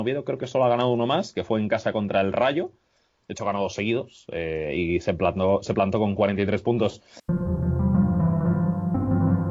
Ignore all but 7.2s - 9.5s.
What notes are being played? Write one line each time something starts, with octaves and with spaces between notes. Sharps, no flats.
F3
E2 C3
F3
G3
G2 F3
E3
E3
G2 F3
G2 C4
F3
E3
F3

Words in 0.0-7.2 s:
Oviedo, creo que solo ha ganado uno más, que fue en casa contra el Rayo de hecho ganó dos seguidos eh, y se plantó, se plantó con 43 puntos